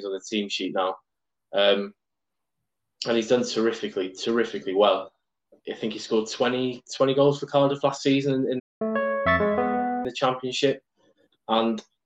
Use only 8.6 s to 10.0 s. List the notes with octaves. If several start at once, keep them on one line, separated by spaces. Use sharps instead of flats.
A3
C#5
F2 E5 C#6 A6
G#3
B3